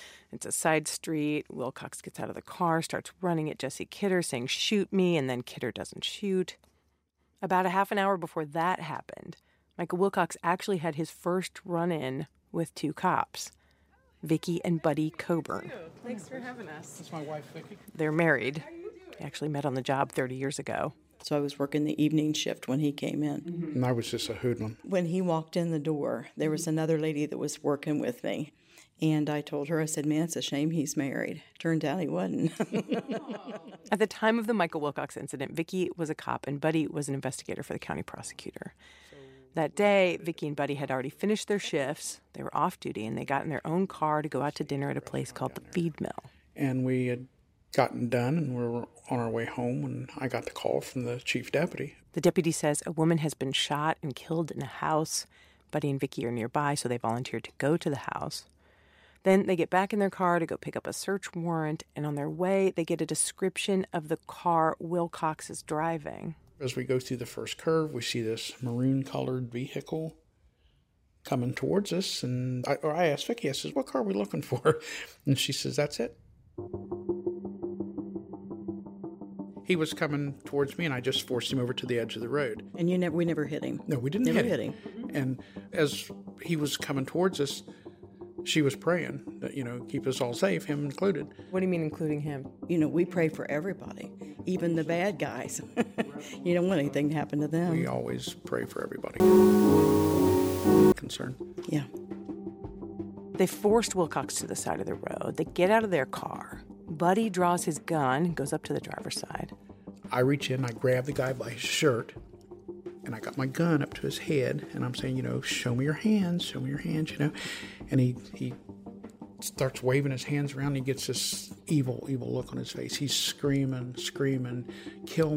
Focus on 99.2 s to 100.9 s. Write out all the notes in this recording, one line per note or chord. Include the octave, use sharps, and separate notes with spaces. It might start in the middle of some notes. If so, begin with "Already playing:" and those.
Already playing: G#2 F#3 F#4
F#2 D#3 G#3
F#2 F#3
G#2 D#3 F#3 F#4